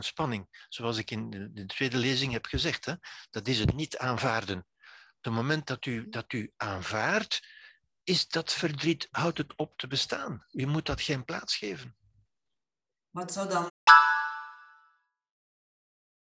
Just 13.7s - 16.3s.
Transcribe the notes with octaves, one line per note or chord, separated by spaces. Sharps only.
A5 B5 D6 E6 F#6 G#6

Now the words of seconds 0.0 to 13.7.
een spanning. Zoals ik in de, tweede lezing heb gezegd. Hè? Dat is het niet aanvaarden. Op het moment dat u, dat u aanvaardt, is dat verdriet, houdt het op te bestaan. U moet dat geen plaats geven. Wat zou dan